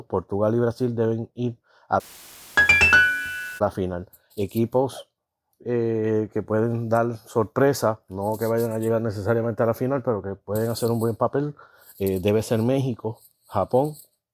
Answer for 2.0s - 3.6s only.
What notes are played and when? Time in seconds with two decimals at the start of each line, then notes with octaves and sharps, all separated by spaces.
2.57 G#6
2.69 D7
2.81 E7
2.93 F#6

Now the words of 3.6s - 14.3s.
la final. Equipos que pueden dar sorpresa, no que vayan a llegar necesariamente a la final, pero que pueden hacer un buen papel eh, debe ser México, Japón,